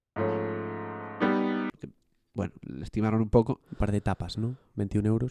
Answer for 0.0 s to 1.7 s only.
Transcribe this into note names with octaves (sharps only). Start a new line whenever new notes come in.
G#2 F3 A3 C#4
G3 B3 D#4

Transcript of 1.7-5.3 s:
Lo que, bueno, le estimaron un poco. Un par de tapas, ¿no? 21 euros.